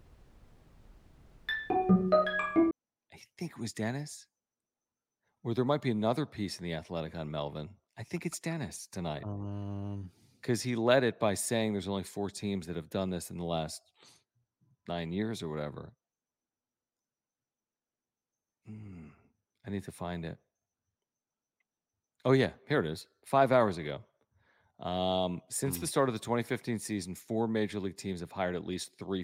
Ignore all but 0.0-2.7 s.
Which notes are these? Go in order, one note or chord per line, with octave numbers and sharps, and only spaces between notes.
A6
F#4
F#3
D#5
G#6
D6
E4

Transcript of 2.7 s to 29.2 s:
I think it was Dennis. Or there might be another piece in the Athletic on Melvin. I think it's Dennis tonight Um, because he led it by saying there's only four teams that have done this in the last nine years or whatever. Hmm, I need to find it. Oh yeah, here it is. Five hours ago. Um, since Hmm. the start of the 2015 season, four major league teams have hired at least three